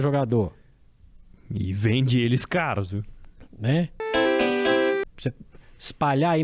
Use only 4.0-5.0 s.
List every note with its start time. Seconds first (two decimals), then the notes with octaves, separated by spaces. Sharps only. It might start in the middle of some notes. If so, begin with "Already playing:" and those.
Already playing: A4
4.14 C4 E4
4.26 G4
4.39 B3 D4
4.65 C4 E4